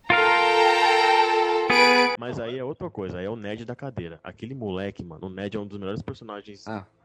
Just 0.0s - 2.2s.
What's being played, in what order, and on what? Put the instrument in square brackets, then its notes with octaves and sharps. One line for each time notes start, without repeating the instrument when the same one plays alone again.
[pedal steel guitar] F4 A#4 F5 [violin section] A4 G5 A#5
[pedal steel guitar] B3 G#4 [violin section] B4 D7